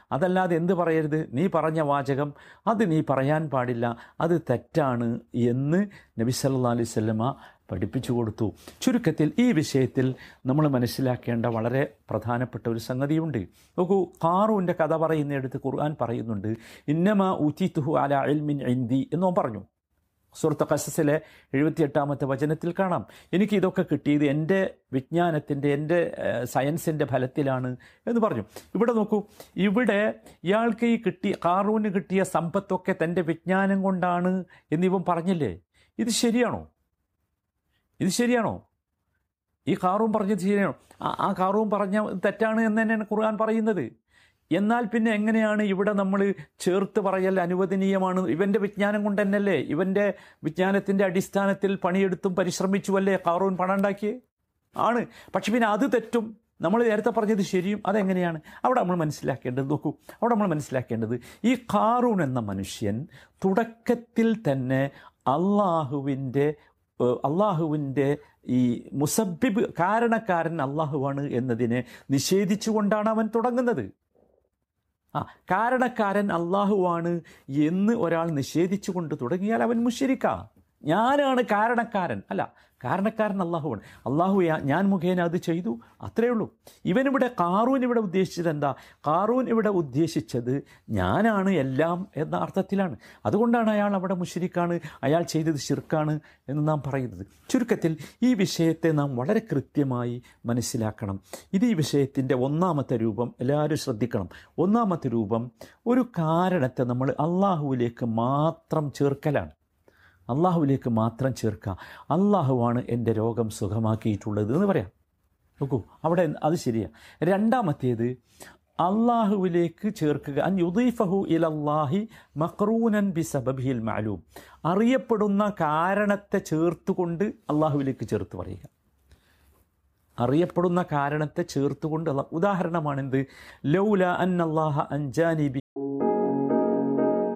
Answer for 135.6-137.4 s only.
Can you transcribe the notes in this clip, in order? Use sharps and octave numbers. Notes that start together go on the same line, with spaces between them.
C#3
F#3 A#3 D#4 G#4
C#3
F#3 A#3 D#4 G#4
C#3
F#3 A#3 D#4 G#4